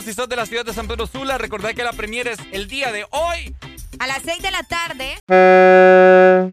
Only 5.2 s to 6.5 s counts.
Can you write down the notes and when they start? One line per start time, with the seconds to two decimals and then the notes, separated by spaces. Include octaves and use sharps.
5.31 F#3